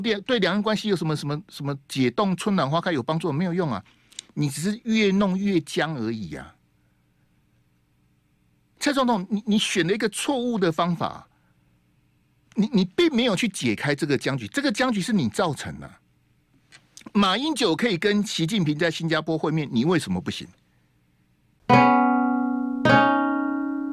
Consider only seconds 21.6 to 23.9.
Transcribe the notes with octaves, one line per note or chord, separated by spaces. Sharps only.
B3 C#4
C#4 D#4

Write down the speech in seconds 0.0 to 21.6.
对对，两岸关系有什么什么什么解冻、春暖花开有帮助？没有用啊！你只是越弄越僵而已啊！蔡总统，你你选了一个错误的方法，你你并没有去解开这个僵局，这个僵局是你造成的。马英九可以跟习近平在新加坡会面，你为什么不行？